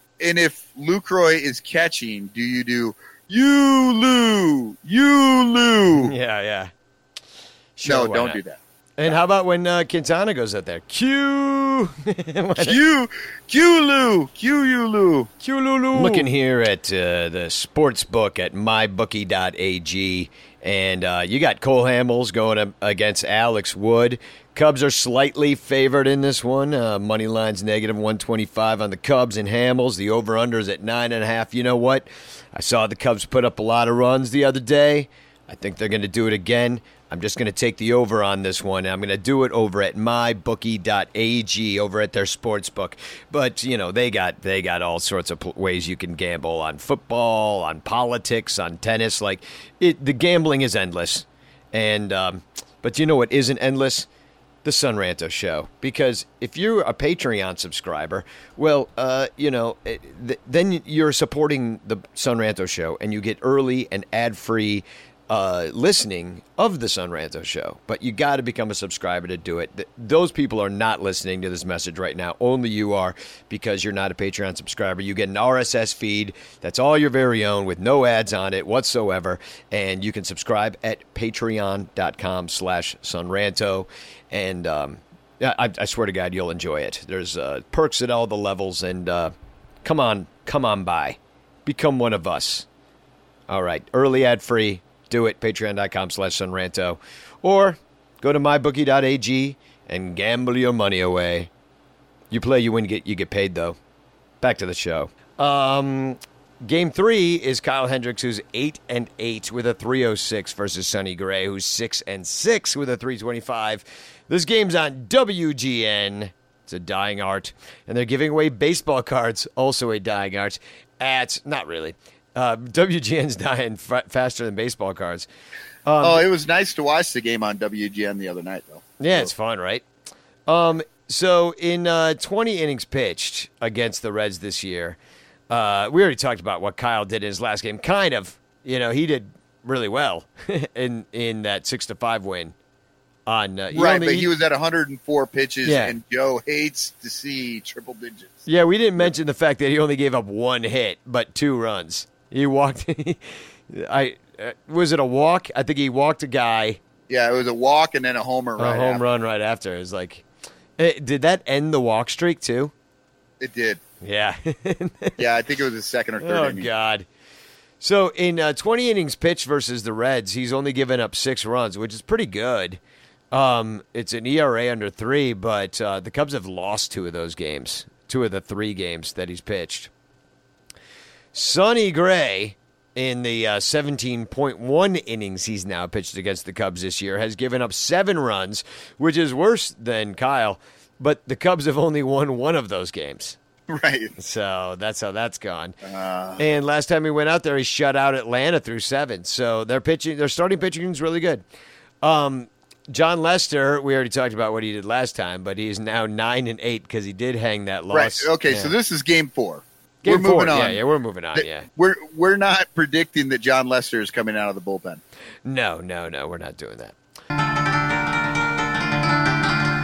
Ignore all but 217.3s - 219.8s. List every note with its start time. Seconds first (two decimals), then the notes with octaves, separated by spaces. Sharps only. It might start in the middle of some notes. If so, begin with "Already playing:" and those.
Already playing: D3 F4
217.38 A3 A4
217.56 D3 A4
217.66 G4
217.72 D4 A4
217.89 D3 A#4
218.07 A3
218.13 A#4
218.24 D3
218.35 A#4
218.41 D4
218.58 D3 A4
218.74 A3
218.80 F4
218.92 D3
219.03 E4
219.09 D4
219.26 D3 G4
219.43 A3 G4
219.49 F4
219.60 D3 F4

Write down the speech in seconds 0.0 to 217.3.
and if Lucroy is catching, do you do you Lou you Lou? yeah, yeah. Sure, no, don't not? do that. And how about when uh, Quintana goes out there? Q. Q Q Lou Q you Lou. Q Lulu. Looking here at uh, the sports book at mybookie.ag, and uh, you got Cole Hamels going up against Alex Wood. Cubs are slightly favored in this one. Uh, money line's negative 125 on the Cubs and Hamels. The over under is at nine and a half. You know what? I saw the Cubs put up a lot of runs the other day. I think they're going to do it again. I'm just going to take the over on this one. I'm going to do it over at mybookie.ag over at their sports book. But you know they got they got all sorts of pl- ways you can gamble on football, on politics, on tennis. Like it, the gambling is endless. And um, but you know what isn't endless? the Son Ranto Show. Because if you're a Patreon subscriber, well, uh, you know, eh, th- then you're supporting the Son Ranto Show, and you get early and ad-free uh, listening of the Son Ranto Show. But you got to become a subscriber to do it. Th- those people are not listening to this message right now. Only you are because you're not a Patreon subscriber. You get an RSS feed that's all your very own with no ads on it whatsoever, and you can subscribe at patreon.com slash sonranto. And um, I, I swear to God, you'll enjoy it. There's uh, perks at all the levels, and uh, come on, come on by. Become one of us. All right, early ad free. Do it. Patreon.com slash sonranto. Or go to mybookie.ag and gamble your money away. You play, you win, you get you get paid though. Back to the show. Um, game three is Kyle Hendricks, who's eight and eight with a 306 versus Sonny Gray, who's six and six with a 325. This game's on WGN. It's a dying art, and they're giving away baseball cards, also a dying art. At not really. Uh, WGN's dying fa- faster than baseball cards. oh, it was nice to watch the game on WGN the other night though. Yeah, it's fun, right? Um, so in uh, 20 innings pitched against the Reds this year, uh, we already talked about what Kyle did in his last game. Kind of, you know, he did really well in in that six to five win. On uh, Right, but he was at 104 pitches, Yeah. and Joe hates to see triple digits. Yeah, we didn't mention the fact that he only gave up one hit but two runs. He walked. I uh, was it a walk? I think he walked a guy. Yeah, it was a walk and then a homer. a right home after. run right after. It was like, eh, did that end the walk streak too? It did. Yeah. Yeah, I think it was his second or third oh inning. God. So in uh, 20 innings pitched versus the Reds, he's only given up six runs, which is pretty good. Um, it's an ERA under three, but uh, the Cubs have lost two of those games, two of the three games that he's pitched. Sonny Gray, in the uh, 17.1 innings he's now pitched against the Cubs this year, has given up seven runs, which is worse than Kyle. But the Cubs have only won one of those games. Right. So that's how that's gone. Uh, and last time he went out there, he shut out Atlanta through seven. So their pitching, their starting pitching is really good. Um, Jon Lester, we already talked about what he did last time, but he's now nine and eight because he did hang that loss. Right. Okay. Yeah. So this is game four. Game we're moving on. Yeah, yeah, we're moving on. Yeah, we're we're not predicting that Jon Lester is coming out of the bullpen. No, no, no, we're not doing that.